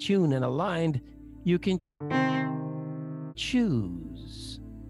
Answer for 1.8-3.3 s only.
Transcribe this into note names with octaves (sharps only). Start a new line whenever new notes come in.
D3
C3 D#3 C4